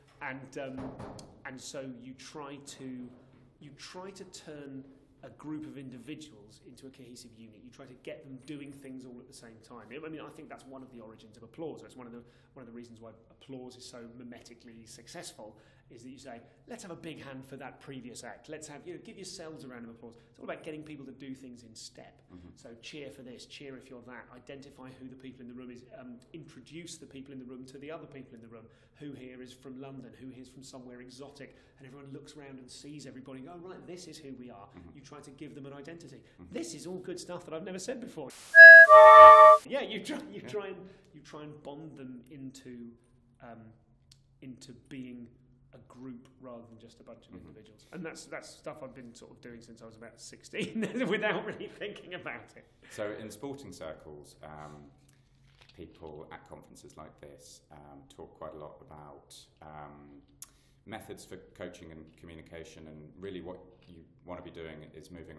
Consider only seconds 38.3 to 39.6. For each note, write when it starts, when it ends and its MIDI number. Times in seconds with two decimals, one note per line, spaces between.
38.54 38.83 76
38.54 38.83 92
38.87 39.51 69
38.87 39.51 75
38.87 39.51 85
38.87 39.51 86